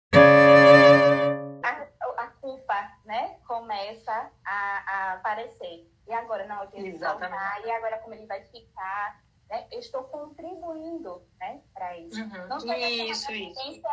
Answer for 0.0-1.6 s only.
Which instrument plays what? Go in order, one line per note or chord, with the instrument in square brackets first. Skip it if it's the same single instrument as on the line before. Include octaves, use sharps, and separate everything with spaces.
[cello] C#3 D5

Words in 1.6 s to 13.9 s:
A, a culpa né, começa a, a aparecer. E agora, não, eu tenho que salvar, e agora como ele vai ficar, né? Eu estou contribuindo, né, para isso. Uhum. Não só isso, isso.